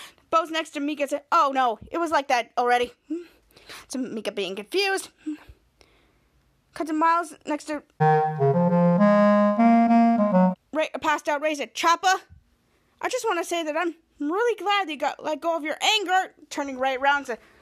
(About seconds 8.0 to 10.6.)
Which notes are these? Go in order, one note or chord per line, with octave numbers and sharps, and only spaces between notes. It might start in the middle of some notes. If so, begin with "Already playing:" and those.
Already playing: D#3
C#3
F3
F3
G#3
A#3
A#3
G#3
F#3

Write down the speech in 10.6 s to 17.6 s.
Ray, passed out Ray said, Chapa, I just want to say that I'm really glad you got let go of your anger. Turning right around and said,